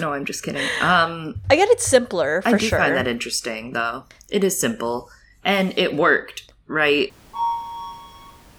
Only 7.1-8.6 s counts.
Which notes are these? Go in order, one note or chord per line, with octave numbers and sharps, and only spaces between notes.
A5 A#5 C6 C#6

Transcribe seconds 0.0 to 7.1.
No, I'm just kidding. Um, I get it's simpler for I do sure. find that interesting, though. It is simple, and it worked, right?